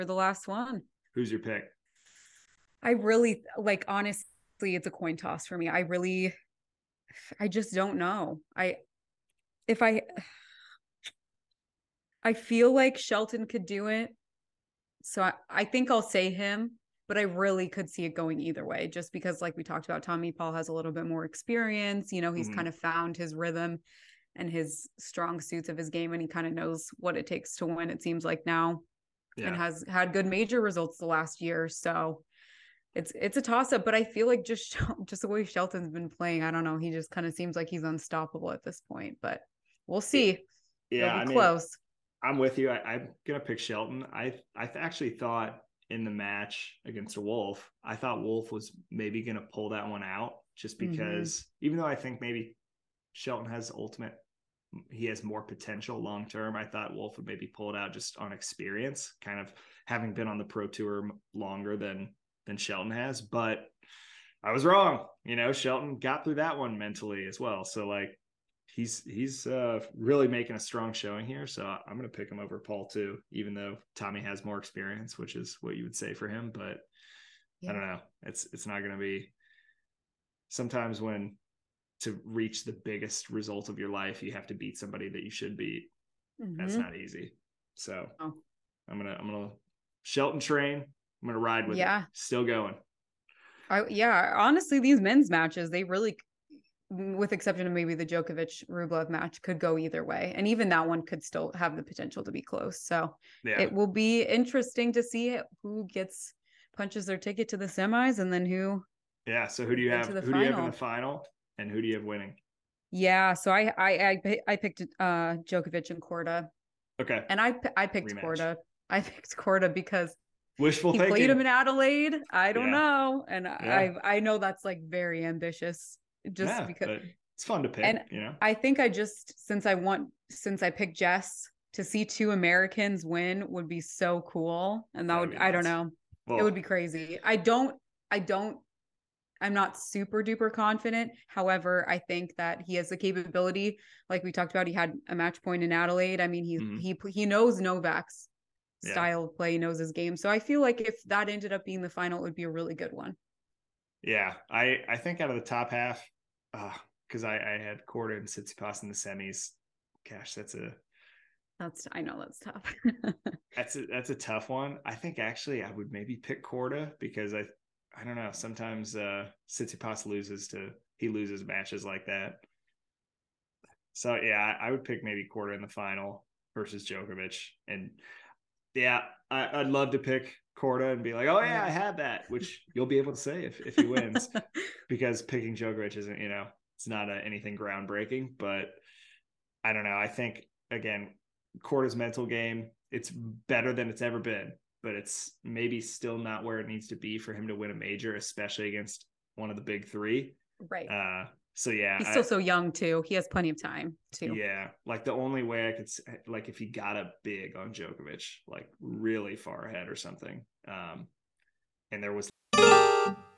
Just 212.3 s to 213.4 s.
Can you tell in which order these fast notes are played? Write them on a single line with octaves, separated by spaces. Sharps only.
D5 G#4 A#4 A5 G4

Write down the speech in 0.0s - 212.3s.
the last one. Who's your pick? I really like honestly, it's a coin toss for me. I really I just don't know. I if I I feel like Shelton could do it. So I, I think I'll say him, but I really could see it going either way, just because like we talked about, Tommy Paul has a little bit more experience. You know, he's Mhm. kind of found his rhythm and his strong suits of his game and he kind of knows what it takes to win, it seems like now Yeah. and has had good major results the last year. So it's it's a toss up, but I feel like just just the way Shelton's been playing, I don't know. He just kind of seems like he's unstoppable at this point, but we'll see. yeah, I mean, close. I'm with you. I, I'm gonna pick Shelton. I I actually thought in the match against Wolf, I thought Wolf was maybe gonna pull that one out just Mhm. because even though I think maybe Shelton has ultimate he has more potential long term. I thought Wolf would maybe pull it out just on experience, kind of having been on the pro tour longer than than Shelton has. But I was wrong. You know, Shelton got through that one mentally as well. So like he's he's uh really making a strong showing here. So I'm gonna pick him over Paul too, even though Tommy has more experience, which is what you would say for him. But I don't know. It's it's not gonna be sometimes when to reach the biggest result of your life, you have to beat somebody that you should beat. That's Mhm. not easy. So Oh. I'm gonna I'm gonna Shelton train. I'm gonna ride with Yeah. it. Still going. I, yeah, honestly, these men's matches, they really, with exception of maybe the Djokovic Rublev match, could go either way. And even that one could still have the potential to be close. So Yeah. it will be interesting to see who gets punches their ticket to the semis and then who. yeah. So who do you have? Who the do you have in the final? And who do you have winning? Yeah. So I, I, I, I picked uh Djokovic and Korda Okay. and I, I picked Rematch. Korda. I picked Korda because Wishful he thinking. played him in Adelaide. I don't Yeah. know. And Yeah. I, I know that's like very ambitious just Yeah, because. it's fun to pick, And you know. I think I just since I want since I picked Jess to see two Americans win would be so cool. And that That'd would I don't know. it would be crazy. I don't I don't I'm not super duper confident. However, I think that he has the capability, like we talked about, he had a match point in Adelaide. I mean, he Mhm. he he knows Novak's Yeah. style of play, knows his game. So I feel like if that ended up being the final, it would be a really good one. Yeah, I I think out of the top half, because I I had Korda and Tsitsipas in the semis. Gosh, that's a That's I know that's tough. that's a that's a tough one. I think actually I would maybe pick Korda because I I don't know. Sometimes uh Tsitsipas loses to he loses matches like that. So yeah, I, would pick maybe Korda in the final versus Djokovic, and yeah, I, I'd love to pick Korda and be like, oh yeah, I had that, which you'll be able to say if if he wins. because picking Djokovic isn't, you know, it's not uh anything groundbreaking, but I don't know. I think again, Korda's mental game, it's better than it's ever been, but it's maybe still not where it needs to be for him to win a major, especially against one of the big three. right. Uh, so yeah, He's I- still so young too. He has plenty of time too. yeah, like the only way I could s- like if he got a big on Djokovic, like really far ahead or something, um, and there was